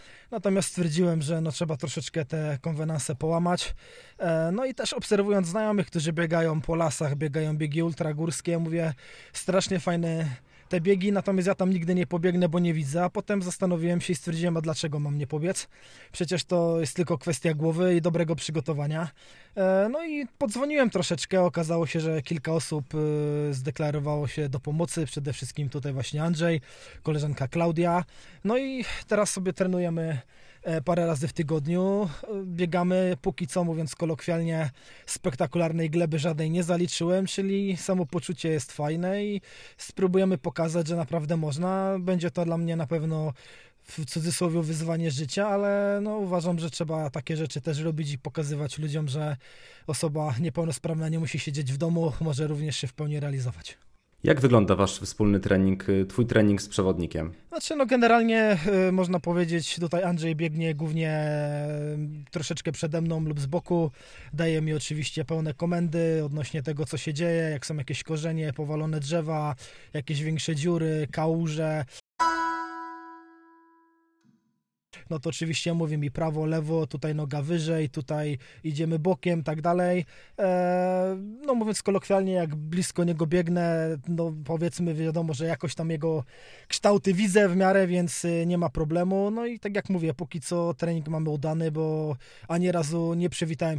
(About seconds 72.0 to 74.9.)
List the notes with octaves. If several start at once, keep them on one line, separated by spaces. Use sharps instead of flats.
E4 E5 F#5 B5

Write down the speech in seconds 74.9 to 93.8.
No to oczywiście mówi mi prawo, lewo, tutaj noga wyżej, tutaj idziemy bokiem, tak dalej. E, no mówiąc kolokwialnie, jak blisko niego biegnę, no powiedzmy, wiadomo, że jakoś tam jego kształt kształty widzę w miarę, więc y, nie ma problemu. No i tak jak mówię, póki co trening mamy udany, bo ani razu nie przywitałem